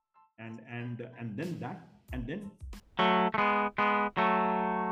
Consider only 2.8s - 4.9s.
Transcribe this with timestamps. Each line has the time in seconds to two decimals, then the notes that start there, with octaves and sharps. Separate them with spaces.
2.99 F#3 A3
3.34 A3
3.38 G#3 B3
3.78 G#3 B3
4.17 F#3 A3